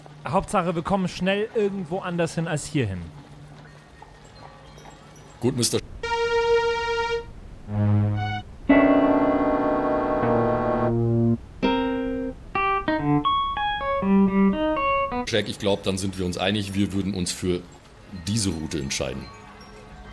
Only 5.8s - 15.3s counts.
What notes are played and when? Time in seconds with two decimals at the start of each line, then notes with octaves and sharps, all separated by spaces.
6.03 A#4
7.66 G#2
8.12 F#5
8.69 B2 D#3 A3 C#4 D4 E5
10.23 A#2
11.63 C4 A#4
12.55 G4
12.88 D#4
12.99 D3
13.25 C#6
13.57 G#5
13.81 C#5
14.02 G3
14.28 G3
14.53 D#4
14.77 C#5
15.12 B3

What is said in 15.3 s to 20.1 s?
Shack, ich glaube, dann sind wir uns einig, wir würden uns für diese Route entscheiden.